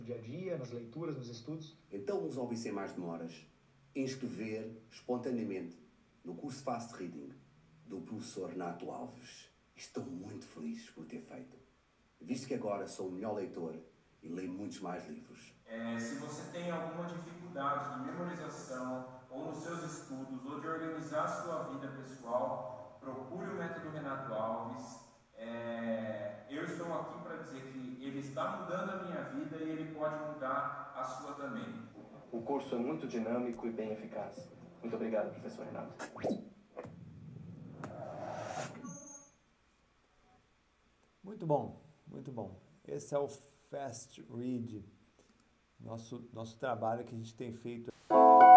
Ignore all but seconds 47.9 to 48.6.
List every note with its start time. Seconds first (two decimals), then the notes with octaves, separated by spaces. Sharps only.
48.10 A3 C4 E4 F#5
48.40 F#5